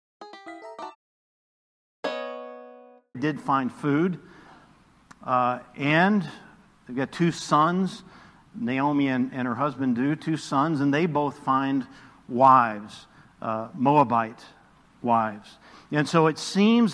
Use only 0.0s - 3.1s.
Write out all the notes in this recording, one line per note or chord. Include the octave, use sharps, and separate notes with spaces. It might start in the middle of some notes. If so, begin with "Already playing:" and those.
G#4
G4
E4 F5 D#6 B6
A4 E5 A#5
D#4 F#4 E5 A5 D6
B3 C#4 C#5 D#5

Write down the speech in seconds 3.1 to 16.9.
did find food, uh, and they've got two sons. Naomi and, and her husband do, two sons, and they both find wives, uh, Moabite wives. And so it seems